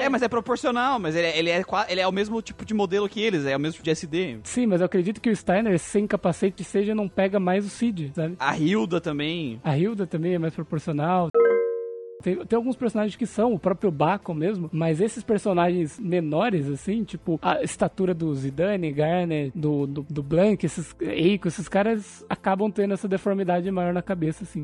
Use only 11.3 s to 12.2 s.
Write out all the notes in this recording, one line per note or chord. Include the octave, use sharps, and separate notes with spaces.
A#4
F#4
C#5
F#4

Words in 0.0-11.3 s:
É, mas é proporcional, mas ele, é, ele, é, ele é o mesmo tipo de modelo que eles, é o mesmo tipo de SD. Sim, mas eu acredito que o Steiner, sem capacete seja, não pega mais o Cid, sabe? A Hilda também. A Hilda também é mais proporcional.